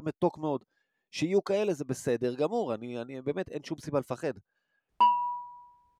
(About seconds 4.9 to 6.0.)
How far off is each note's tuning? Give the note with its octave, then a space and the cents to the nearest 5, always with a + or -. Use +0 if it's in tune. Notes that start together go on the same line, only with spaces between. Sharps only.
B5 -25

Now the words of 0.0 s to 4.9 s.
מתוק מאוד. שיהיו כאלה זה בסדר גמור, אני, אני באמת אין שום סיבה לפחד.